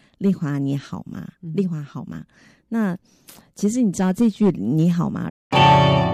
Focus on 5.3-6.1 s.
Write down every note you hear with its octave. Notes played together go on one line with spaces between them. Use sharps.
F2 A2 C#3 C#4 F#4 D5 G5 A5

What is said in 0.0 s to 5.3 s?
：“丽华你好吗？丽华好吗？”那其实你知道这句“你好吗”？